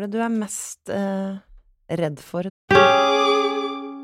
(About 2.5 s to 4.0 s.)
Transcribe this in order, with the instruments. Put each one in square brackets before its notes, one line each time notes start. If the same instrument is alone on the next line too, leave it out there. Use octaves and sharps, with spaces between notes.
[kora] C#4 G4 [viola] G#4 D6